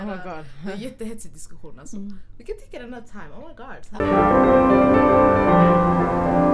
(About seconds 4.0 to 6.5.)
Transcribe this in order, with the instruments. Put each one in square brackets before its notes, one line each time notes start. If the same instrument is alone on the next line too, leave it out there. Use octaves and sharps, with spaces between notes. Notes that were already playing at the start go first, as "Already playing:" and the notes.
Already playing: [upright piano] G2 [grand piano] A4 D5
[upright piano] G3 [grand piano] G4
[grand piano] F4 A4
[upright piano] C4
[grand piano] G4 C5
[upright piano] C4
[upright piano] G3 [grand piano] D5
[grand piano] C5
[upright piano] G2 [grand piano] A4 D5
[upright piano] G2 [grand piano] G4 C5
[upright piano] G2
[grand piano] D5
[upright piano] F3 [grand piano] G4 C5
[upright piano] F4
F2
[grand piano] F4 A4
[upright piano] C4
[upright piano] F3 [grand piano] D4 G4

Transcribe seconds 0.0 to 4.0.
Oh my god. Det är en jättehetsig diskussion alltså. Mm. Vi kan take it another time, oh my god.